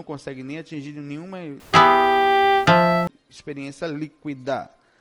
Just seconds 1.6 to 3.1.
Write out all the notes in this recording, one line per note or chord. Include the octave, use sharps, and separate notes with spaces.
B3 E4 G4 G#4
F3 E5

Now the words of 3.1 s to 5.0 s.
experiência líquida.